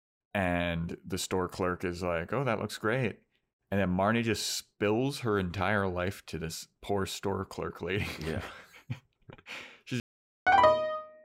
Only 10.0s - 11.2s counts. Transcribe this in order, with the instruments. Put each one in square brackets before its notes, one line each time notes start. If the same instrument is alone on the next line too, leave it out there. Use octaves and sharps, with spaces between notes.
[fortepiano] F#5
G5
B5
D#5